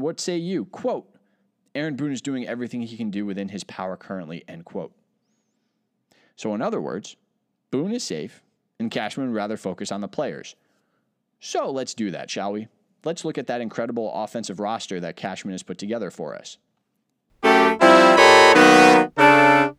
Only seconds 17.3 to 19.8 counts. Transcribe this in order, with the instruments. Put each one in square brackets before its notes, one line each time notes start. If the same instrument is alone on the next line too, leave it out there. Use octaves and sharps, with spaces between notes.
[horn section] F#2 A3 G4
F3 G3 C4 E4
A#2 G4 A4 C#5 D#5 B5
D#3 F#3 A#3 B3
C#3 D4 A4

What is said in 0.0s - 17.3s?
what say you? Quote, Aaron Boone is doing everything he can do within his power currently, end quote. So, in other words, Boone is safe, and Cashman would rather focus on the players. So, let's do that, shall we? let's look at that incredible offensive roster that Cashman has put together for us.